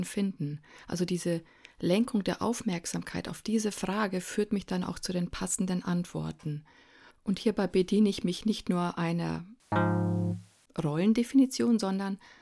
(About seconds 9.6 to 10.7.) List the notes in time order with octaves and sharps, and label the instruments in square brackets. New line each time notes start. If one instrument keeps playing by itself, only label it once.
[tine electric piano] G#2 F3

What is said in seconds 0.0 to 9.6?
finden. Also diese Lenkung der Aufmerksamkeit auf diese Frage führt mich dann auch zu den passenden Antworten. Und hierbei bediene ich mich nicht nur einer